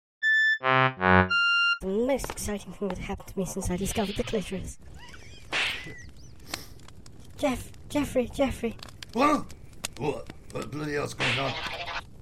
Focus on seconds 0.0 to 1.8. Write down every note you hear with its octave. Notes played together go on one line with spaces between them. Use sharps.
A6
C3
F#2
F6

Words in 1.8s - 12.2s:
the most exciting thing that happened to me since I discovered the clitoris. Jeff, Jeffrey, Jeffrey, What? What? What bloody hell's going on?